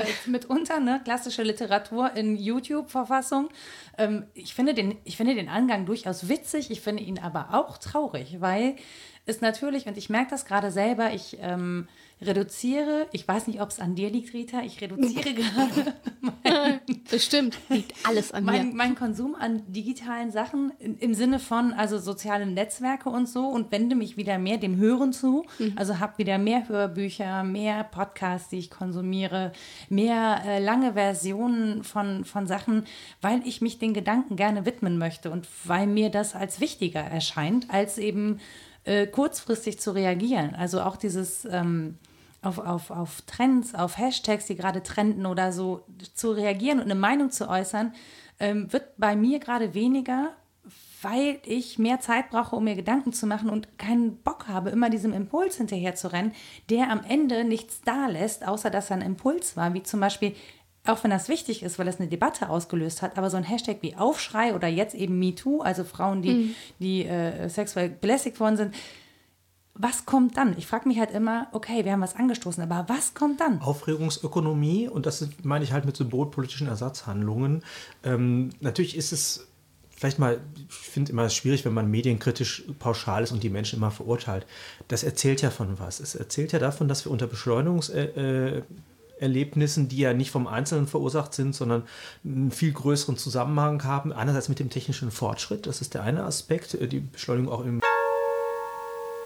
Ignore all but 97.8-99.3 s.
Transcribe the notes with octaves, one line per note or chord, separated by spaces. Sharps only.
A#4 C#5 A5